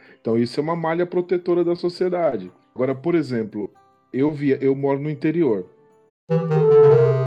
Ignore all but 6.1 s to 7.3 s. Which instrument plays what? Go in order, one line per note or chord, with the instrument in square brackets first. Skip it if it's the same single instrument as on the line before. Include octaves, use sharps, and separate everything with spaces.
[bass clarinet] E3 [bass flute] G4
[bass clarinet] D#3
[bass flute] G#4
A4
[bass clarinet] D3
C#3
[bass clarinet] C3 [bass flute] A#4
[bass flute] G#4